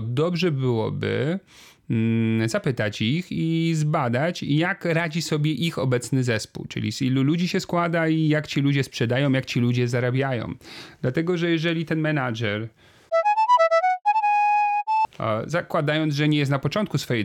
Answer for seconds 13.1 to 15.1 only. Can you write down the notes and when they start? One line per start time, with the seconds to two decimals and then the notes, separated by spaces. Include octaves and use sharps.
13.12 E5
13.24 G#5
13.36 A5
13.48 B5
13.58 E5
13.70 E5
13.82 F#5
14.06 G#5
14.14 A5
14.22 G#5
14.87 A5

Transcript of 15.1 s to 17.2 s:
zakładając, że nie jest na początku swojej